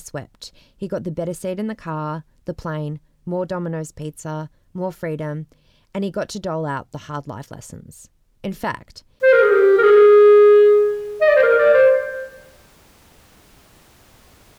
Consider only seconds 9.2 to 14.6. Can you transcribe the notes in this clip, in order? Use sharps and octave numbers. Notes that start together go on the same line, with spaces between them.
C5
A#4
G#4
G4
A#4
G#4
D#5
D5
C5
A#4
D5
C5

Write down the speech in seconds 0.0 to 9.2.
swept. He got the better seat in the car, the plane, more Domino's pizza, more freedom, and he got to dole out the hard life lessons. In fact,